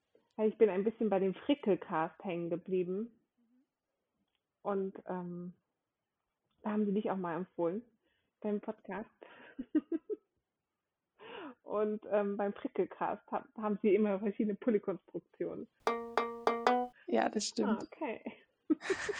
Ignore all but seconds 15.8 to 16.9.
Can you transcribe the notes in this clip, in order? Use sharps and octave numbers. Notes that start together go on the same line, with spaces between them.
A#3
A#3
A#3
B3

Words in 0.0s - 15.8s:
ich bin ein bisschen bei dem Frickelcast hängen geblieben und ähm, da haben sie dich auch mal empfohlen beim Podcast. Und ähm, beim Frickelcast hab, haben sie immer verschiedene Pulli-Konstruktionen.